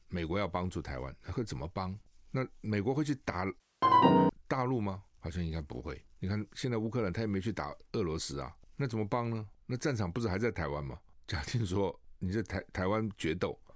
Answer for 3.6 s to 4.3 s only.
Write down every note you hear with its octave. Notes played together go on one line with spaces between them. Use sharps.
C6
B5
F#2 D#3 G#3 B3 A#5